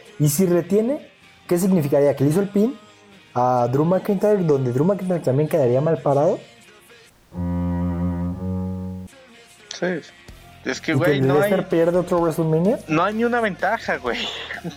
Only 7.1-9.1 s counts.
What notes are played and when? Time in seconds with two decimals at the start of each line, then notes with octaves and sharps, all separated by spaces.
7.34 F2
8.36 F#2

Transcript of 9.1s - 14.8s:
Sí. Es que, güey, no hay, pierde otro WrestleMania. no hay ni una ventaja, güey.